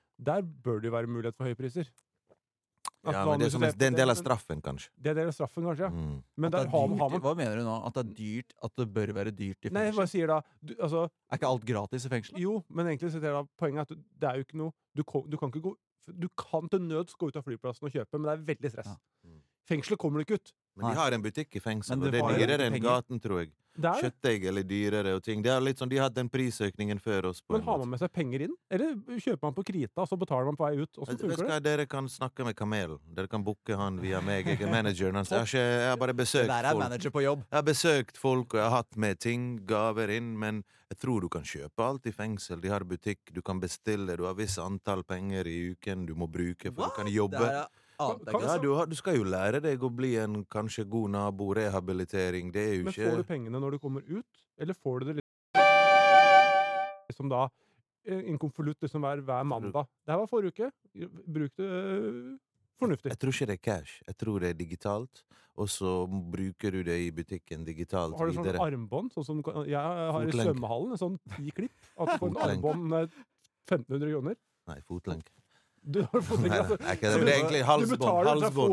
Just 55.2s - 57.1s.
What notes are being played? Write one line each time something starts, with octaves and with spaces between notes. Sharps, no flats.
D5 G5